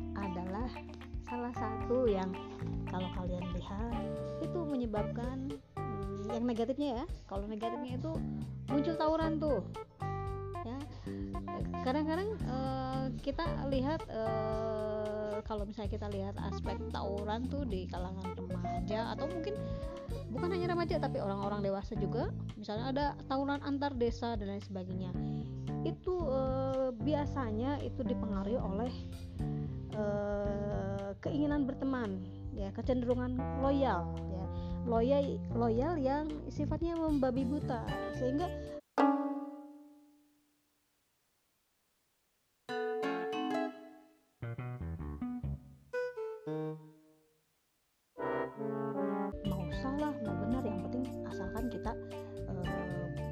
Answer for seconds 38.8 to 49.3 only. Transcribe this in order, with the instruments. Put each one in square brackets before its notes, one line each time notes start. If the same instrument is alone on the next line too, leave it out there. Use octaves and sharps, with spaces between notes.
[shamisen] C#4 D4
[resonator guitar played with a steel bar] B3 [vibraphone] A4 F#5
[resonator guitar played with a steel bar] F3 A3 C#4
[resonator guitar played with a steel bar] A3 [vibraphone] C4 D#4 F#5
[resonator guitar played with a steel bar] G#4 E5
[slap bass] A#2
B2
E2
D2
B3
C#2
[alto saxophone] B4
A4
D#3
[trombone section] C#2 C3 D4 E4 A#4 B4
C#3 A3
G3 G#3 C#4